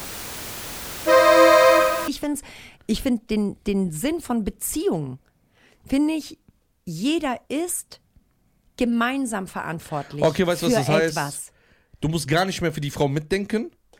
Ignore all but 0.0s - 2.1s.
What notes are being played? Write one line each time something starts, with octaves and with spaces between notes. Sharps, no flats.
E4 C5 D#5